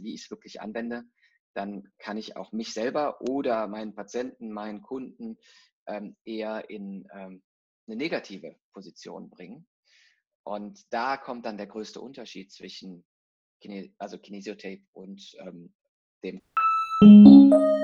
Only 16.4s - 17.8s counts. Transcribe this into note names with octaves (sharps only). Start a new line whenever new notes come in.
E6
G#3
C#4
D#5